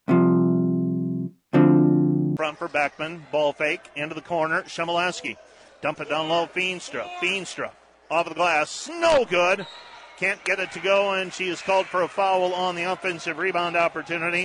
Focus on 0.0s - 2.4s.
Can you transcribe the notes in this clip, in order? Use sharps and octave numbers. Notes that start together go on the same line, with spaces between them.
C2 C3 F3
D2 D3 F3 C4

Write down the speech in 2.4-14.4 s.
front for Beckman. Ball fake into the corner. Shimoleski. Dump it down low. Feenstra. Feenstra off of the glass. No good. Can't get it to go, and she is called for a foul on the offensive rebound opportunity.